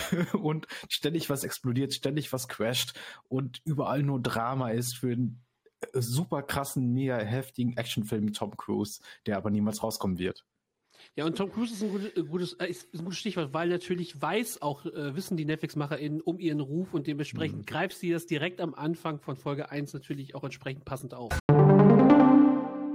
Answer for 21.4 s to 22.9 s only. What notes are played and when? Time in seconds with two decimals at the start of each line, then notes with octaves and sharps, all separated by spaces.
21.49 D3
21.59 G3
21.69 G3
21.79 G#3
21.90 A#3
21.99 C4
22.10 D4
22.20 C4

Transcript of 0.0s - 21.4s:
und ständig was explodiert, ständig was crasht und überall nur Drama ist für einen super krassen, mega heftigen Actionfilm mit Tom Cruise, der aber niemals rauskommen wird. Ja, und Tom Cruise ist ein gutes, äh, gutes, äh, ist ein gutes Stichwort, weil natürlich weiß auch, äh, wissen die Netflix-MacherInnen um ihren Ruf und dementsprechend mhm. greift sie das direkt am Anfang von Folge 1 natürlich auch entsprechend passend auf.